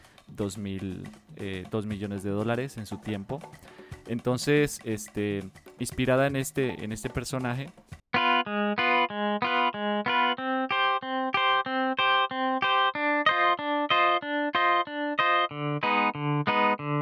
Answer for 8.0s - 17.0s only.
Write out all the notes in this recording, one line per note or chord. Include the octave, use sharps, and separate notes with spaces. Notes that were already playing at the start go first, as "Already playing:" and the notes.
B3 F4 B4
G#3
B3 F4 B4
G#3
B3 F4 B4
G#3
B3 F4 B4
C4
G4 C5
C4
G4 C5
C4
G4 C5
C4
G4 C5
D4
F4 C5 D#5
D4
F4 C5 D#5
D4
F4 C5 D#5
D4
F4 C5 D#5
D3
G#3 B3 D#4 B4
D3
G#3 B3 D#4 B4
D3